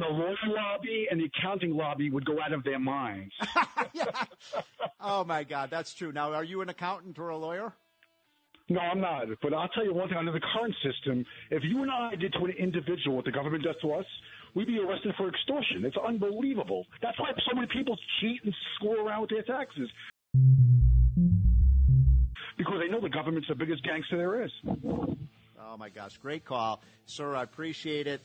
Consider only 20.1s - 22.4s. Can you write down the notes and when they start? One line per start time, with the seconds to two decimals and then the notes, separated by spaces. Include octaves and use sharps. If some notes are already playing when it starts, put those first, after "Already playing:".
20.34 C3
20.58 B2
20.81 A#1
21.17 F3
21.31 G2
21.45 A#1
21.61 C2
21.89 C3
22.06 B1